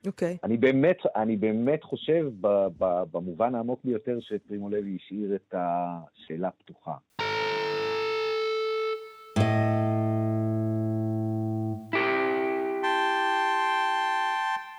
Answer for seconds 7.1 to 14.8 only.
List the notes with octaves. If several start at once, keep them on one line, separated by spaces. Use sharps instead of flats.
A4 A#5
A2 D#5
E4 G4
G5 A5 C6